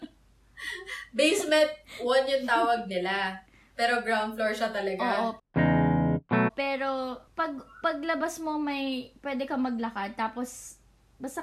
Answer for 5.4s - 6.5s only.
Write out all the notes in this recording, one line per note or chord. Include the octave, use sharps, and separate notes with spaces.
E2 C#3 G#3 D#4
B2 F#3 A3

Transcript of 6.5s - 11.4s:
pero pag paglabas mo may pwede ka maglakad tapos basta